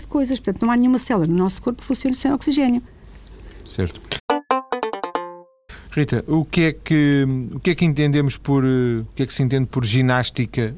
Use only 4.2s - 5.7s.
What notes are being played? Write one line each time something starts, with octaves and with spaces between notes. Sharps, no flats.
B3 D4
C4
B3
A3
G3
F3
F3